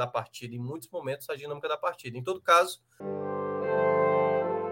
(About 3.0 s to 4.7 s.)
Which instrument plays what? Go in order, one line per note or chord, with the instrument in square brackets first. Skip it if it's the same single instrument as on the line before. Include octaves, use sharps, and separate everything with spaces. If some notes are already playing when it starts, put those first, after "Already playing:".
Already playing: [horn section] G2 D3 G3
G4 C5
G2 D3 F3 A3 G4 C5
G2 F3 A3 F4 A4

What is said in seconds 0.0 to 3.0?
da partida, em muitos momentos a dinâmica da partida. Em todo caso,